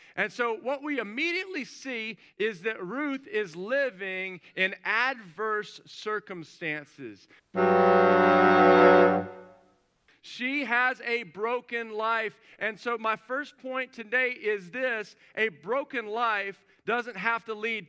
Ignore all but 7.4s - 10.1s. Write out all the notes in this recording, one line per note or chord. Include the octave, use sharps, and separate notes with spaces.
G2 F#3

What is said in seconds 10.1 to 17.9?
She has a broken life. And so, my first point today is this a broken life doesn't have to lead